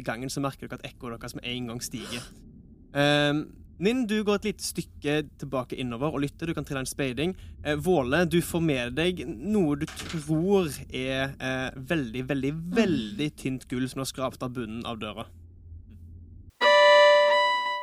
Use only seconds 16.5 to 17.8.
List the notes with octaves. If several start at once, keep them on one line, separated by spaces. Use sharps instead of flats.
D5 B5
B5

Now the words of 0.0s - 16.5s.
i gangen, så merker dere at ekkoet deres med en gang stiger. Eh, Ninn, du går et lite stykke tilbake innover og lytter. Du kan trille en speiding. Eh, Våle, du får med deg noe du tror er eh, veldig, veldig, veldig tynt gull som har skrapt av bunnen av døra.